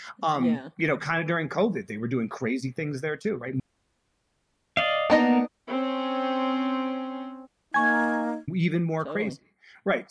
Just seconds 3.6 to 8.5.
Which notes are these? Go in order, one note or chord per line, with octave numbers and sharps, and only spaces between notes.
D5 D#5 F5
A#3 B3 D4 D#4 A#4 D#5
C4 C#4
A#3 D#4 G#5 C#6 G#6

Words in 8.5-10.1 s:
Even more totally. crazy. Right.